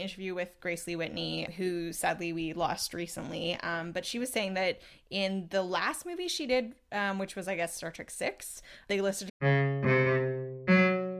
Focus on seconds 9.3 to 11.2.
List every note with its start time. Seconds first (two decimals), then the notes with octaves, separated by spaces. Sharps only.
9.42 C#3
9.84 C3
10.68 F#3